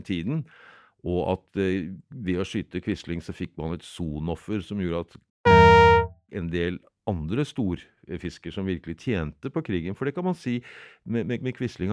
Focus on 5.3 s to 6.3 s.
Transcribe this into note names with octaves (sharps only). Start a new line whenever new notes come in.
E2 G2 A#4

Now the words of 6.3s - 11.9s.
en del andre storfisker som virkelig tjente på krigen For det kan man si med, med, Quisling.